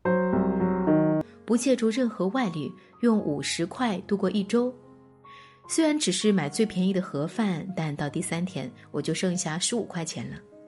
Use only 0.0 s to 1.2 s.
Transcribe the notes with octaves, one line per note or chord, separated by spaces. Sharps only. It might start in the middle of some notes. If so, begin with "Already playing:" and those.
F#3 C5
C2
F#3
D#3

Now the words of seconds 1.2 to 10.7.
不借助任何外力，用五十块度过一周。虽然只是买最便宜的盒饭，但到第三天我就剩下十五块钱了。